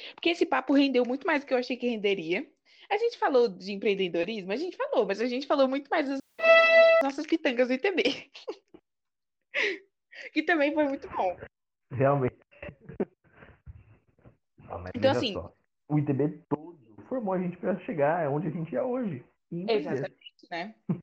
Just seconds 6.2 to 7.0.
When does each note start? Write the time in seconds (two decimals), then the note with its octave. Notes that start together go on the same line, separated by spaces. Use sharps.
6.42 E5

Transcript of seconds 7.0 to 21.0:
nossas pitangas do ITB. que também foi muito bom. Realmente. Não, mas Então, assim- só, o ITB todo formou a gente para chegar onde a gente é hoje. Empreender. Exatamente, né?